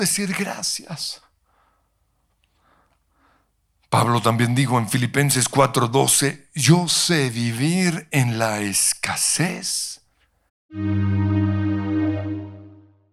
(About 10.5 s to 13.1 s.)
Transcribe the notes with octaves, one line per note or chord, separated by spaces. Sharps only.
G2 D#4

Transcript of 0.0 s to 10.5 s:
decir gracias. Pablo también dijo en Filipenses 4:12, yo sé vivir en la escasez